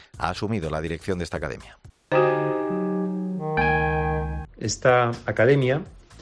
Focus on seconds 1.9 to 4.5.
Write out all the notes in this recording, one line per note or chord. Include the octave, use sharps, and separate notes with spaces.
D3 D#4 F#4 G4 C5 G#5
F#3
D#3
C#2 A#3 G5 G#5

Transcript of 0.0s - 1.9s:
ha asumido la dirección de esta academia.